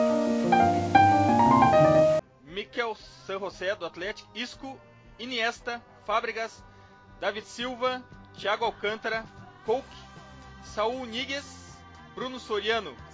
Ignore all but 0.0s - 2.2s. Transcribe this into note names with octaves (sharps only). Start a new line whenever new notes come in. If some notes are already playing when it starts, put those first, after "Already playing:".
Already playing: A#3 D#5
D4
A#3
F3
G5
G2 F5
G2
G#2 G5
D4
A#2 G#5
A#5
C2
C6
F2 G5
D#5
D#3
D5
D#5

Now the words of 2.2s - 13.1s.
Miquel San José do Atlético, Isco, Iniesta, Fábregas, David Silva, Thiago Alcântara, Coke, Saul Níguez, Bruno Soriano.